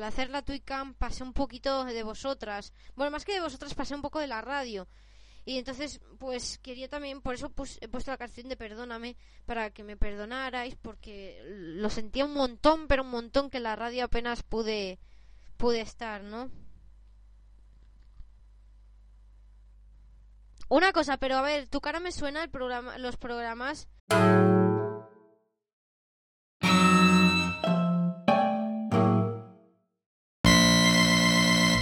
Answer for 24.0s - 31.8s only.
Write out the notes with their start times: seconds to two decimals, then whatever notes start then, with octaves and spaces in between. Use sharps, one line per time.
24.11 A2 F#3 G#4 E5
26.63 F2 F#3 D#4 E6
27.64 F3 E5
28.28 A3 D5 G5 G#5
28.92 A2 F#3 A#3 E4 G#4
30.44 A#1 C6 B6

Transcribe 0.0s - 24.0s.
hacer la Twicam pasé un poquito de vosotras. Bueno, más que de vosotras pasé un poco de la radio. Y entonces, pues quería también, por eso pus- he puesto la canción de Perdóname, para que me perdonarais, porque lo sentía un montón, pero un montón que la radio apenas pude, pude estar, ¿no? Una cosa, pero a ver, tu cara me suena, el programa, los programas